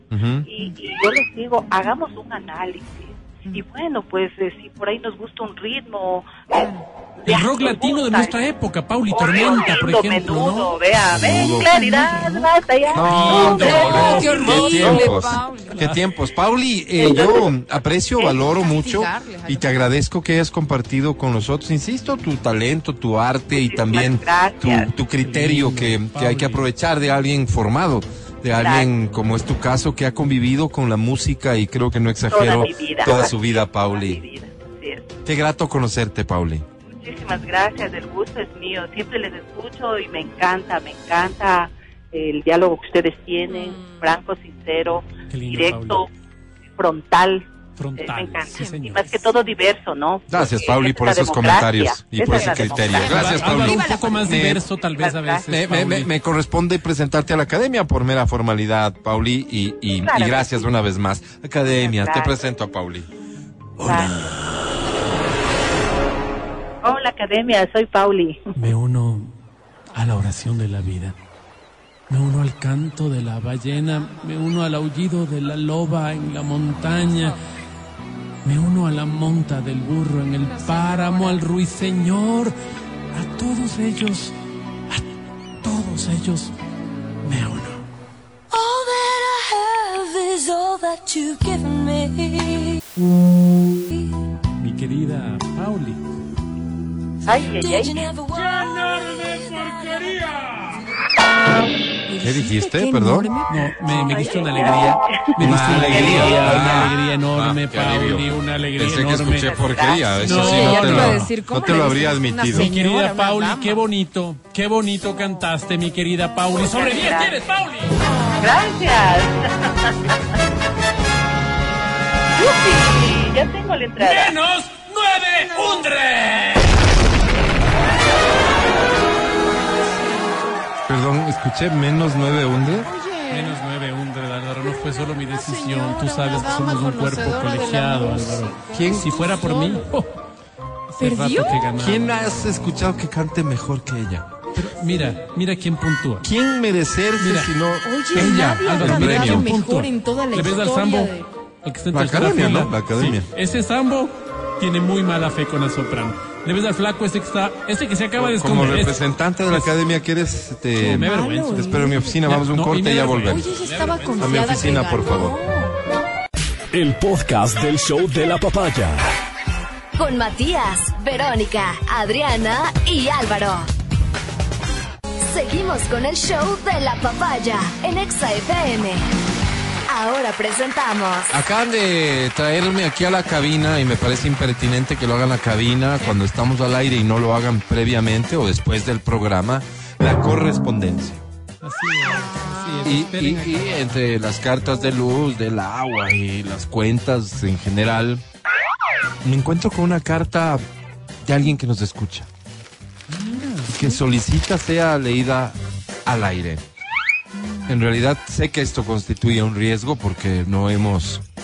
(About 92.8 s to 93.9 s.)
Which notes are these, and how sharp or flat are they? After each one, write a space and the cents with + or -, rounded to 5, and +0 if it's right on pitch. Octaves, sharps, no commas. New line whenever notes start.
F3 +25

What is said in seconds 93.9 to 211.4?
Mi querida Pauli. Ay, ay, Did you ay. never want ¿Qué dijiste? Qué Perdón. enorme. No, me, me diste una alegría. Me diste una alegría. alegría, Ah, una alegría enorme, ah. Pauli, una alegría Pensé que enorme. escuché porquería. Eso No, sí, no te lo, decir, ¿cómo no te le lo dices habría admitido. Mi querida Pauli, qué bonito, qué bonito cantaste, mi querida Pauli. Sobre 10 gracias. tienes, Pauli. Gracias. Yupi, ya tengo la entrada. Menos 9 Undre. Perdón, escuché menos nueve hunde. Menos nueve, Undre, Álvaro, no fue solo mi decisión. señora, Tú sabes que somos un cuerpo colegiado. Álvaro. ¿Quién- Si fuera por mí, oh, ¿Perdió? rato que ganaba. ¿Quién has escuchado que cante mejor que ella? Pero mira, mira quién puntúa. ¿Quién merecerse Mira. si no Oye, ella? Álvaro, el mira quién mejor puntúa. en toda la ¿Le ves al historia sambo? de- El que está en La academia. ¿no? La academia. Sí, ese sambo tiene muy mala fe con la soprano. Le ves al flaco ese que está, ese que se acaba de Como esconder. Ese- representante de la academia que eres, te, No, me avergüenzo. te espero en mi oficina, Ya, vamos a un corte y ya volvemos. Oye, ella estaba A mi oficina, por favor. El podcast del show de la papaya. Con Matías, Verónica, Adriana y Álvaro. Seguimos con el show de la papaya en Exa FM. Ahora presentamos Acaban de traerme aquí a la cabina y me parece impertinente que lo hagan en la cabina cuando estamos al aire y no lo hagan previamente o después del programa, la correspondencia. Así es, así es. Y, entre las cartas de luz, del agua y las cuentas en general, me encuentro con una carta de alguien que nos escucha. y Que solicita sea leída al aire. En realidad sé que esto constituye un riesgo porque no hemos